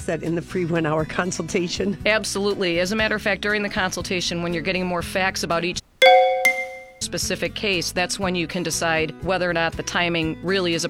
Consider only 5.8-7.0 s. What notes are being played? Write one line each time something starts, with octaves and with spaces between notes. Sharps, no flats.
C5 F#5 C7
C7